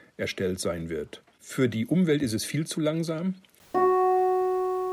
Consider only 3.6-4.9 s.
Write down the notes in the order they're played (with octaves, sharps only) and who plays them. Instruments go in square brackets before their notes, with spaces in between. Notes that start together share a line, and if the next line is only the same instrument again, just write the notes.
[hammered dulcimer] F#4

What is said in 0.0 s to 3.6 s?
erstellt sein wird. Für die Umwelt ist es viel zu langsam.